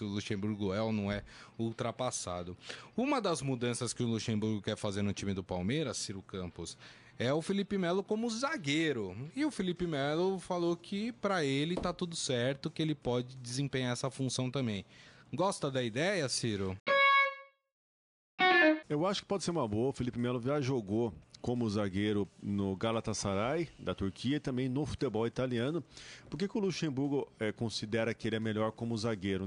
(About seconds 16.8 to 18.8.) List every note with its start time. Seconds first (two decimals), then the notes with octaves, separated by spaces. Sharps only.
16.88 C#5
18.41 F#4
18.51 F4
18.62 D#4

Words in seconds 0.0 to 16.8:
o Luxemburgo é ou não é ultrapassado. Uma das mudanças que o Luxemburgo quer fazer no time do Palmeiras, Ciro Campos, é o Felipe Melo como zagueiro. E o Felipe Melo falou que para ele tá tudo certo, que ele pode desempenhar essa função também. Gosta da ideia, Ciro?